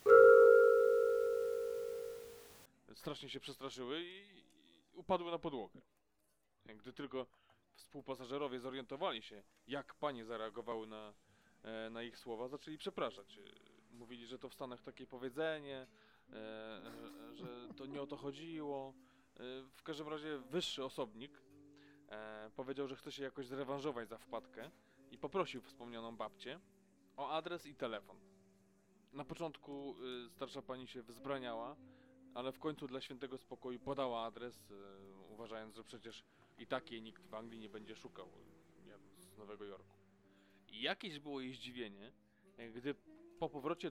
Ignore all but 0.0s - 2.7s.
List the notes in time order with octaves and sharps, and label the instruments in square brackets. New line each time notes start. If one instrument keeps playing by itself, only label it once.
[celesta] G#4 A#4 C5 E6 F6